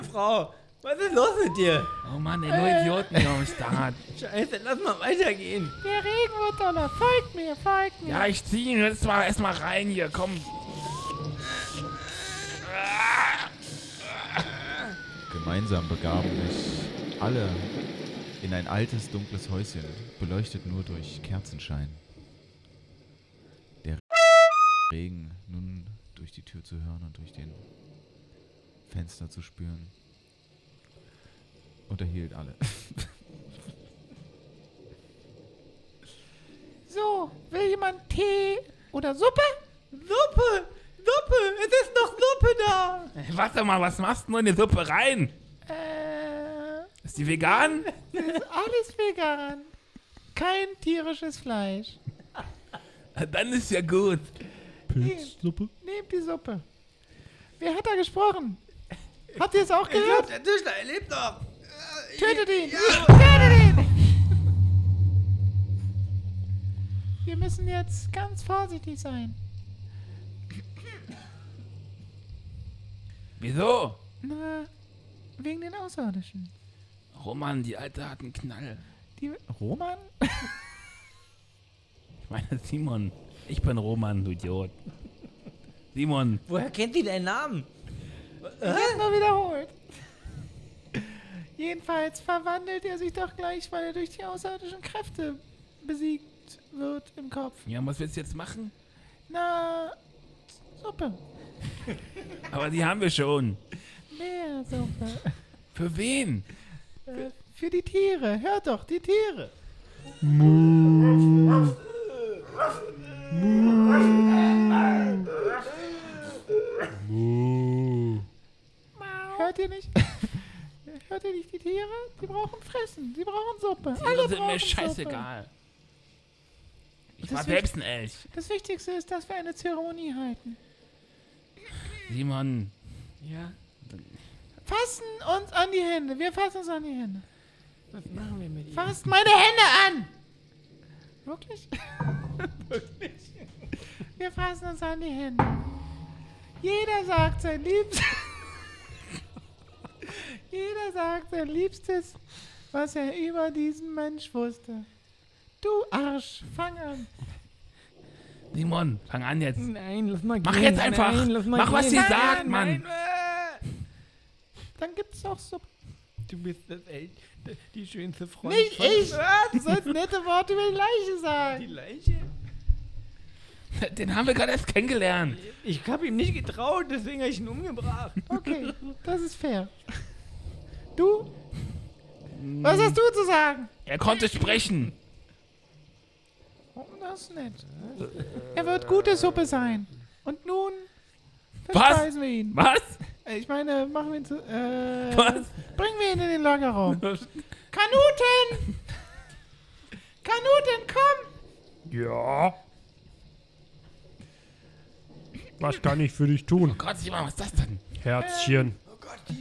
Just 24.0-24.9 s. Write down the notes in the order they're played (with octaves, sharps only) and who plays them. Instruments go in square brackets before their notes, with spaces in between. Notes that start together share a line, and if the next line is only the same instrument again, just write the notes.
[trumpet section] E5
D#6